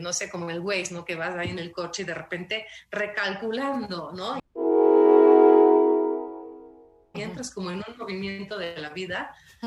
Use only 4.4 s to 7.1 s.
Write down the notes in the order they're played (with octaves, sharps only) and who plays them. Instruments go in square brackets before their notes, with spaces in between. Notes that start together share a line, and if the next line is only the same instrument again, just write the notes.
[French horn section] C4 E4 F#4 G#4 A#4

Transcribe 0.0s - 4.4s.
no sé, como el Waze, ¿no? Que vas ahí en el coche y de repente recalculando, ¿no?